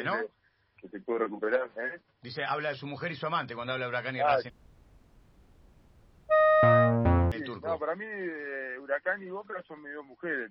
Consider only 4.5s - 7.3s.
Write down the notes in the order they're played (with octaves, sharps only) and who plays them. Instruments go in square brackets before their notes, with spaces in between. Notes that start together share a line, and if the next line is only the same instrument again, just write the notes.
[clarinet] D#5
[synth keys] A#2
F2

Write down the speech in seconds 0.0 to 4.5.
¿no? Que se pudo recuperar, ¿eh? Dice, habla de su mujer y su amante cuando habla de Huracán y Ah, Racing